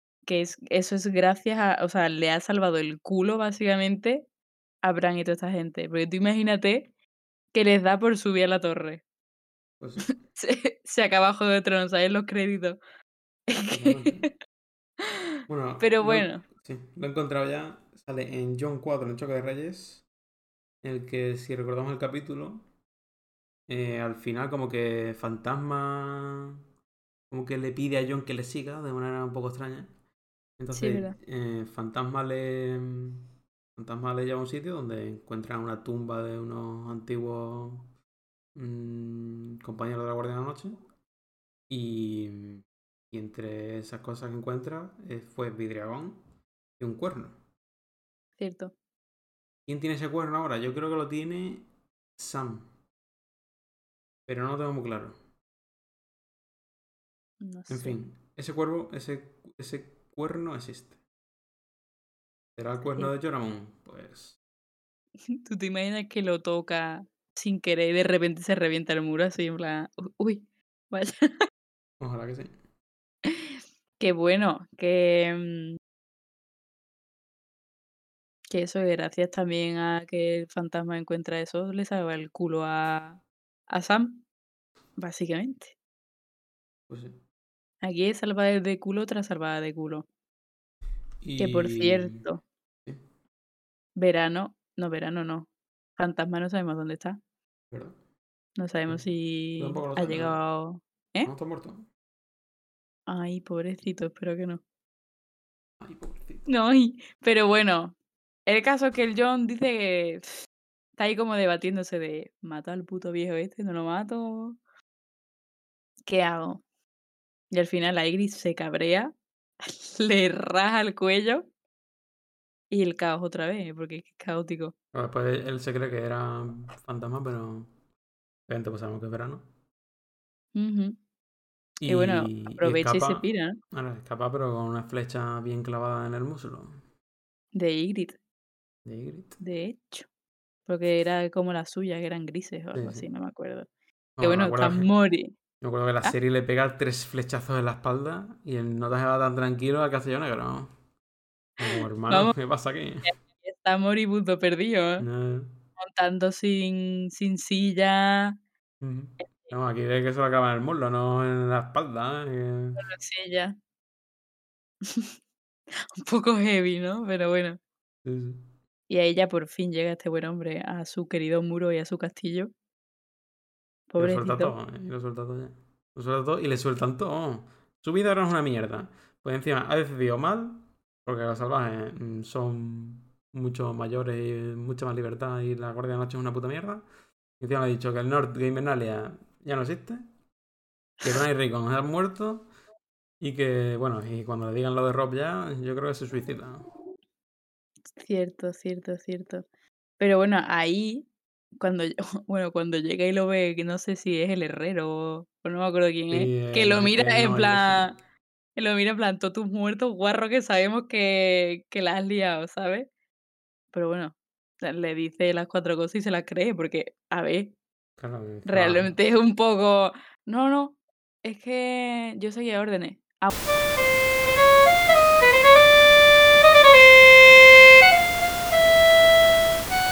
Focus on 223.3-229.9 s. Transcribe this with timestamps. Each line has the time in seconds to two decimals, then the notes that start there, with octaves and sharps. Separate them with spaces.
223.48 D5
223.77 C5
224.26 C5
224.37 C#5
224.66 F5
224.89 E5
224.95 D#5
225.22 B4
225.33 C5
225.44 C#5
225.55 D5
226.43 D#5
226.54 D5
226.64 C#5
226.74 C5
227.82 F#5
227.92 F5
228.21 F5
228.52 E5
229.70 F#5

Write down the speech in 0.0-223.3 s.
Que es, eso es gracias a, o sea, le ha salvado el culo básicamente a Bran y toda esta gente. Porque tú imagínate que les da por subir a la torre. Pues sí. Se, se acaba Juego de Tronos, ¿sabes? Los créditos. Bueno, Pero lo- bueno, sí, lo he encontrado ya. Sale en John 4, en Choque de Reyes. En el que, si recordamos el capítulo, eh, al final, como que Fantasma. Como que le pide a John que le siga de manera un poco extraña. Entonces, eh, Fantasma le. Fantasma le lleva a un sitio donde encuentra una tumba de unos antiguos mm, compañeros de la Guardia de la Noche. Y, y entre esas cosas que encuentra eh, fue Vidriagón y un cuerno. cierto. ¿Quién tiene ese cuerno ahora? Yo creo que lo tiene Sam. Pero no lo tengo muy claro. No En sé. fin, ese cuervo, ese, ese cuerno existe. ¿Será el cuerno de Joramon? Pues. ¿Tú te imaginas que lo toca sin querer y de repente se revienta el muro así en plan, "U- uy, vaya. Ojalá que sí. Qué bueno, que, mm, que eso, gracias también a que el fantasma encuentra eso, le salva el culo a, a Sam, básicamente. Pues sí. Aquí es salvada de culo tras salvada de culo. Que por cierto, verano, no, verano no. Fantasma no sabemos dónde está. ¿Verdad? No sabemos si ha llegado. ¿Eh? ¿No está muerto? Ay, pobrecito, espero que no. Ay, pobrecito. No, pero bueno, el caso es que el John dice que está ahí como debatiéndose de ¿mato al puto viejo este? ¿No lo mato? ¿Qué hago? Y al final la Igris se cabrea, le raja el cuello y el caos otra vez, porque es caótico. después él se cree que era fantasma, pero obviamente pues sabemos que es verano. y, bueno, aprovecha y, se pira. Ahora, escapa, pero con una flecha bien clavada en el muslo. De Ygritte. De Ygritte. De hecho. Porque era como la suya, que eran grises o algo así, no me acuerdo. que bueno, está Me acuerdo que la ah. serie le pega tres flechazos en la espalda y él no te va tan tranquilo al castellano negro. Como hermano, ¿qué pasa aquí? Está moribundo perdido. ¿eh? Montando sin, sin silla. No, aquí ve que se lo acaba en el muslo, no en la espalda. ¿eh? la silla. Un poco heavy, ¿no? Pero bueno. Y a ella por fin llega este buen hombre a su querido muro y a su castillo. Pobrecito. Lo suelta todo, ¿eh? lo suelta todo ya. Lo suelta todo y le sueltan todo. Su vida ahora es una mierda. Pues encima ha decidido mal, porque los salvajes mm, son mucho mayores y mucha más libertad y la Guardia de Noche es una puta mierda. Y encima ha dicho que el North Gamernalia ya no existe, que y Rickon han muerto y que, bueno, y cuando le digan lo de Rob ya, yo creo que se suicida. Cierto, cierto, cierto. Pero bueno, ahí cuando bueno, cuando llega y lo ve, que no sé si es el herrero o, no me acuerdo quién es, que lo mira en plan, que lo mira en plan, todos tus muertos, guarro que sabemos que, que la has liado, ¿sabes? Pero bueno, le dice las cuatro cosas y se las cree, porque, a ver, realmente es un poco, no, no, es que yo seguía órdenes. Ah,